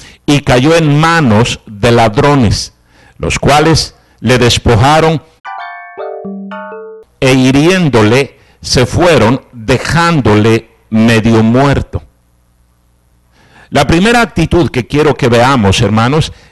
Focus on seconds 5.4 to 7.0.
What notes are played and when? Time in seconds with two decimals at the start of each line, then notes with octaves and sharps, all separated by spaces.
5.45 F#5 G5 A5 B5 D6 F#6
5.58 F5 C#6 G6 A6 C#7
5.98 G4 A4 D5 D#5 F5 F#5
6.25 G3
6.51 D#5 A5 C#6 D#6 F6 F#6
6.72 A4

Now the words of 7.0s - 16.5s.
e hiriéndole se fueron dejándole medio muerto. La primera actitud que quiero que veamos, hermanos,